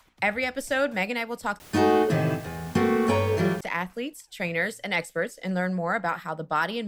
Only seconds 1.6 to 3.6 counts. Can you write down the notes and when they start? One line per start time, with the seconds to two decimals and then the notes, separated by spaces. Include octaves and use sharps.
1.73 A3 D#4 E4 F#4 G#4
2.10 A2 C3 D#3 E3 E4
2.44 E2
2.75 A3 A#3 C4 F#4 B4
3.08 G2 A4 B4 C#5 G5 A#5
3.37 E3 F#3 G3 F4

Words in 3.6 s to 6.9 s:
to athletes, trainers, and experts and learn more about how the body and